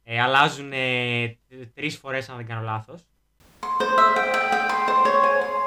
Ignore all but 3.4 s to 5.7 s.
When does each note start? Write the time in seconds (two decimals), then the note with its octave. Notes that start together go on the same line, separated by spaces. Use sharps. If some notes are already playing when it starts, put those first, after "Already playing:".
3.63 C6
3.80 C5
3.98 E5
4.16 G5
4.34 G5
4.52 G5
4.69 C6
4.88 C5
5.05 C#5
5.24 G#5
5.41 C6